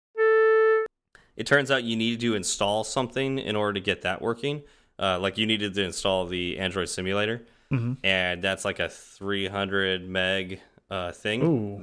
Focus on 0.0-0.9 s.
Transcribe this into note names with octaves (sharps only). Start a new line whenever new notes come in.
A4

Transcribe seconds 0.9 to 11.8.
it turns out you needed to install something in order to get that working. Uh, like you needed to install the Android simulator, and that's like a 300 meg uh, thing Ooh.